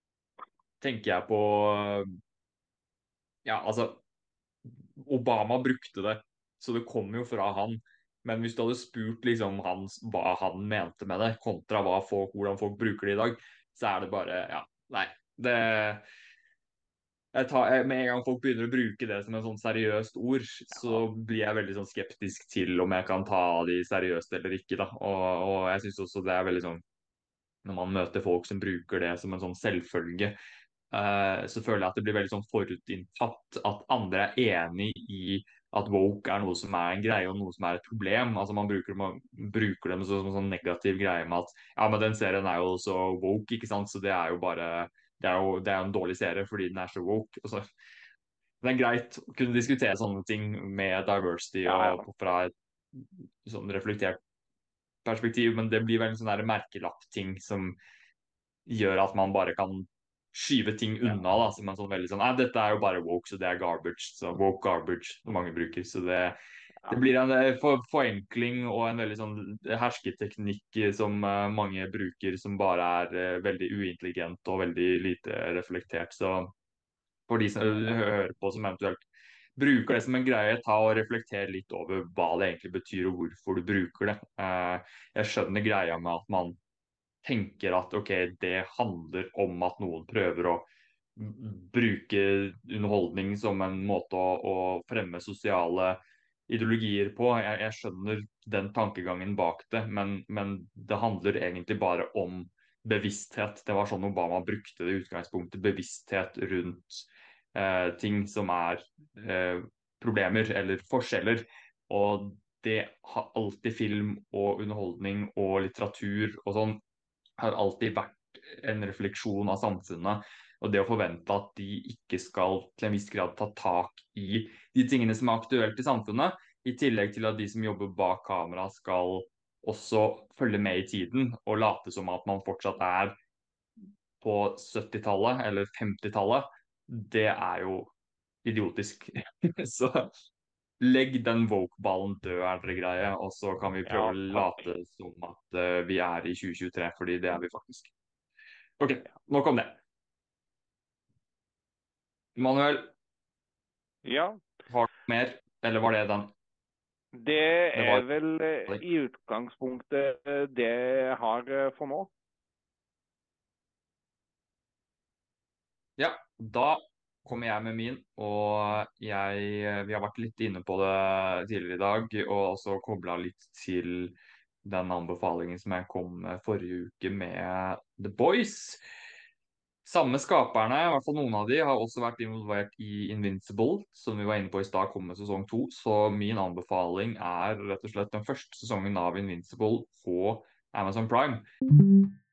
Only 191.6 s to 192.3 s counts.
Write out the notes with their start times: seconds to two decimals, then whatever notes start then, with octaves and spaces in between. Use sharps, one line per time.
191.62 C4
191.71 D3
191.80 G3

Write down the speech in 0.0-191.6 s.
tenker jeg på Ja, altså Obama brukte det, så det kom jo fra han. Men hvis du hadde spurt liksom hans, hva han mente med det, kontra folk, hvordan folk bruker det i dag, så er det bare Ja, nei. Det tar, Med en gang folk begynner å bruke det som en sånn seriøst ord, så blir jeg veldig sånn skeptisk til om jeg kan ta de seriøst eller ikke. da. Og, og jeg syns også det er veldig sånn Når man møter folk som bruker det som en sånn selvfølge, så føler jeg at det blir veldig sånn forutinntatt at andre er enig i at woke er noe som er en greie og noe som er et problem. Altså Man bruker, man bruker det som en sånn negativ greie med at ja, men den serien er jo så woke, ikke sant. Så det er jo bare Det er jo det er en dårlig serie fordi den er så woke. Altså, det er greit å kunne diskutere sånne ting med diversity og fra et sånn reflektert perspektiv, men det blir vel en sånn merkelapp-ting som gjør at man bare kan skyve ting unna. da, som man sånn veldig sånn, Dette er jo bare woke, så det er garbage. så Woke garbage, som mange bruker. så det, det blir en eh, for, forenkling og en veldig sånn hersketeknikk som uh, mange bruker, som bare er uh, veldig uintelligent og veldig lite reflektert. Så for de som hører på som eventuelt bruker det som en greie, ta og reflektere litt over hva det egentlig betyr og hvorfor du bruker det. Uh, jeg skjønner greia med at man tenker at ok, det handler om at noen prøver å bruke underholdning som en måte å, å fremme sosiale ideologier på. Jeg, jeg, skjønner den tankegangen bak det, men, men, det handler egentlig bare om bevissthet. Det var sånn Obama brukte det utgangspunktet. Bevissthet rundt eh, ting som er eh, problemer eller forskjeller. Og det har alltid film og underholdning og litteratur og sånn har alltid vært en refleksjon av samfunnet. Og det å forvente at de ikke skal til en viss grad ta tak i de tingene som er aktuelt i samfunnet, I tillegg til at de som jobber bak kamera skal også følge med i tiden og late som at man fortsatt er på 70-tallet eller 50-tallet, det er jo idiotisk. Så legg den woke-ballen død, er dere greie, og så kan vi prøve Ja, å late som at uh, vi er i 2023, fordi det er vi faktisk. OK, nok om det. Manuel, Ja. har du mer, eller var det den? Det var- er vel eh, i utgangspunktet eh, det jeg har for nå. Ja, da kommer jeg med min, og jeg, vi har vært litt inne på det tidligere i dag, og også kobla litt til den anbefalingen som jeg kom med forrige uke med The Boys. Samme skaperne, i hvert fall noen av de, har også vært involvert i Invincible, som vi var inne på i stad, kommer sesong to. Så min anbefaling er rett og slett den første sesongen av Invincible på Amazon Prime,